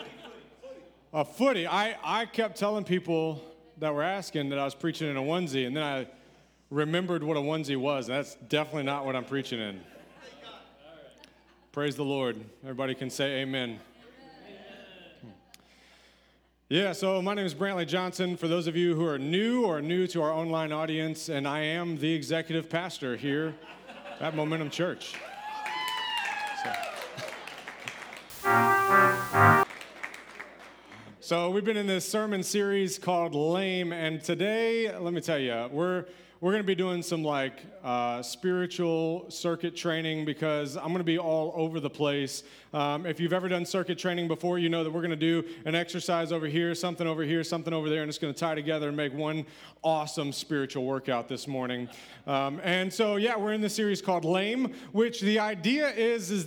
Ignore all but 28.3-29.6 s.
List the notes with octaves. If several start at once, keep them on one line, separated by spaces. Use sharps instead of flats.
A#2 A#3 C#4 G4
B2 G3 C#4
G#2 D#3 A#3 C#4 G4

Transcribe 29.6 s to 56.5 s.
so we've been in this sermon series called Lame, and today, let me tell you, we're we're going to be doing some like uh, spiritual circuit training because I'm going to be all over the place. Um, if you've ever done circuit training before, you know that we're going to do an exercise over here, something over here, something over there, and it's going to tie together and make one awesome spiritual workout this morning. Um, and so, yeah, we're in the series called Lame, which the idea is is